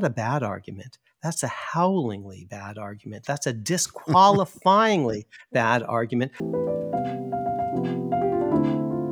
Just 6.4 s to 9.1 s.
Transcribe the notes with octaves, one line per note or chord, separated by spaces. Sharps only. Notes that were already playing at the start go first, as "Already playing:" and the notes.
Already playing: E3 A3 C4 G4
B4
D5
C3 G3 B3 F5
F5
F5
F5
C3 F3 B3
F5
G4
F4
D4
D3 A3 C4 E4
F4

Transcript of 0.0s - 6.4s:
a bad argument. That's a howlingly bad argument. That's a disqualifyingly bad argument.